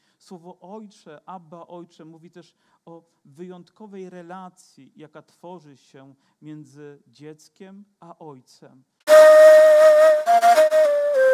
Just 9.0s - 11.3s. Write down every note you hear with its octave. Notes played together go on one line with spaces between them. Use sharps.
D#5
F5
F5
D#5
D#5
D5
C5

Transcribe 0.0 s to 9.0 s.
Słowo Ojcze, Abba Ojcze mówi też o wyjątkowej relacji, jaka tworzy się między dzieckiem a Ojcem.